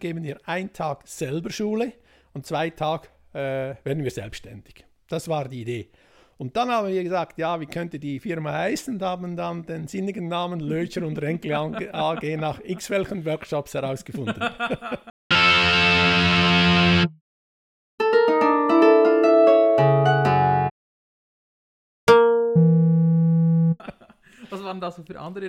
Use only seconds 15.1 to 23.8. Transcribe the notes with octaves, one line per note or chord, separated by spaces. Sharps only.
F3 A4
A4
A#4
D#4
D4
E4
A4
F4
E5
C#5
C#3
F#5
F#2
A#3
E3